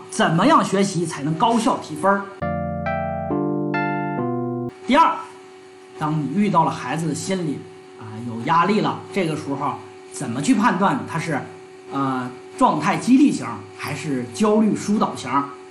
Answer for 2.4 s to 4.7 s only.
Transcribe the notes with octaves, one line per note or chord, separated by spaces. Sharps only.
F2 D3 F3 A3 D5 F5
E5 G5
D3 G3 D4 F4
F5 A5
B2 B3 F4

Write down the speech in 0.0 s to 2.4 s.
怎么样学习才能高效提分？